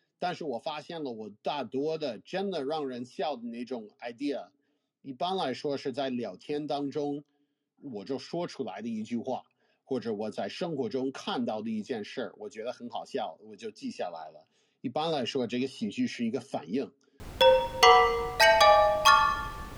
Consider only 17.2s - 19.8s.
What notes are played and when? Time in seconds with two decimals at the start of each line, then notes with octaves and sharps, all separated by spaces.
17.41 C5 A#5
17.83 A#4 F#5 A#5 B5 D6 B6
18.40 E5 A5 G6 A#6 C#7 F#7
18.61 D#5 G#5 D6
19.05 A5 C#6 D6 F6 A6